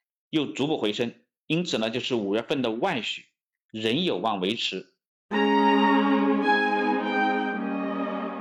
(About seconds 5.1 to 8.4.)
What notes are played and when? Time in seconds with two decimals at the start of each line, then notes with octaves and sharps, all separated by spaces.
5.33 G#3 C#4 A#5
6.45 G#3 C4 D#4 G#5
7.01 G5
7.56 G3 A#3 C#4 D#5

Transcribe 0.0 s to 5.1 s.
又逐步回升，因此呢，就是五月份的外需仍有望维持